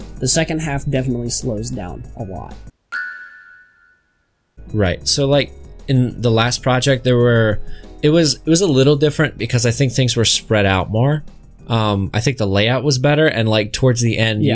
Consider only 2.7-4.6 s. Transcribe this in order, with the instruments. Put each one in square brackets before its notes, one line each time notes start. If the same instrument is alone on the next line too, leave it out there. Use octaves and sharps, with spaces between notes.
[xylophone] F6 F#6 G#6 A6